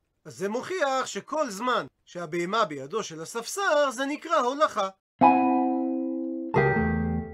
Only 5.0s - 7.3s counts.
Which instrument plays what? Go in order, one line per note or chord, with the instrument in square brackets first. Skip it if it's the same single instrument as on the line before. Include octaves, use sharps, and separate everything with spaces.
[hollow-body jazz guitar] C4 E4 [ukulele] F#5 G#5 B5
[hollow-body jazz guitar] C#2 A5 [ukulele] G4 G#4 A#4
[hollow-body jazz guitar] E2 A3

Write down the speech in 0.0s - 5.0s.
אז זה מוכיח שכל זמן שהבהמה בידו של הספסר, זה נקרא הולכה.